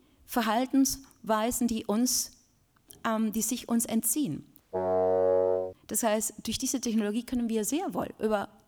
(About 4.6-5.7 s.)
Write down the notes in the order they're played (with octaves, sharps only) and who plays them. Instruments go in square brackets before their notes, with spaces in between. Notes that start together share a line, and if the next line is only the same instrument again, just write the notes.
[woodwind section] F#2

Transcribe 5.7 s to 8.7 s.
Das heißt, durch diese Technologie können wir sehr wohl über